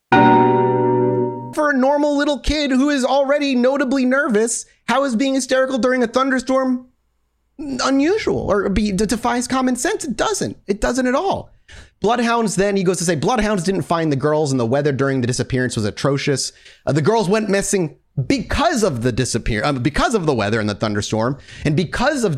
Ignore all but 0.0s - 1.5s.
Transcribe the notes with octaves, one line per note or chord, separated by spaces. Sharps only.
B2 G3 A#3 D4 A#5